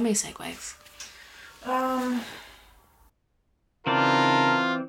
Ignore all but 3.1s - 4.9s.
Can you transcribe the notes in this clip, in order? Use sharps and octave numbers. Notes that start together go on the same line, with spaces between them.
C#3 E3 C4 D#4 F4 A#4 D5 A5